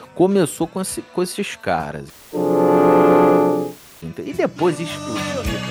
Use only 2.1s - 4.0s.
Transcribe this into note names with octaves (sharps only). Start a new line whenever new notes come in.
C3 F3 F#3 D4 G#4 A4